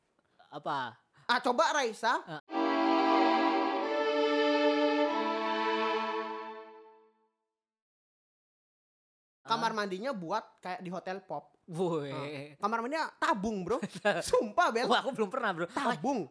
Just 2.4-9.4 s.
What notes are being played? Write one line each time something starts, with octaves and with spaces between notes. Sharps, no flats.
A#3 C#4 E4 G4
D4 A4
A3 E4 A4 A5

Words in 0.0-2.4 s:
Apa? Ah coba Raisa Heeh.